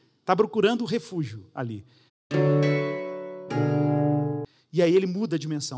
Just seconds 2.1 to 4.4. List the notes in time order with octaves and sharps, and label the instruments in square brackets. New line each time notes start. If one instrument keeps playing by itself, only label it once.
[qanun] D3 F#3
B4 E5 C#6
[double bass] B2 [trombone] D3 [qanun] G#4 A#4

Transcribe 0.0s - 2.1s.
Está procurando refúgio ali.